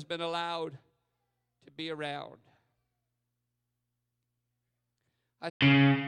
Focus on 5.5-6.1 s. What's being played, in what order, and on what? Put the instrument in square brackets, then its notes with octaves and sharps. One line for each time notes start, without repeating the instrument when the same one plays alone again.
[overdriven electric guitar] C#3